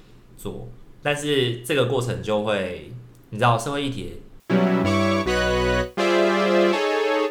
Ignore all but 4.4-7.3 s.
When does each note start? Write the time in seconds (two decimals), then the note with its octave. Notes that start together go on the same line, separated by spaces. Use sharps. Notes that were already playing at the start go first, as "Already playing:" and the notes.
4.50 B2 F#3 G3 C#4 E4
4.84 G2 E4 C#5 C#6 D6
5.26 B1 F#4 B4 C#5 D#5 F#6
5.97 G3 F4 G#4 C5 D5 E5
6.73 D#4 G#4 A4 C#5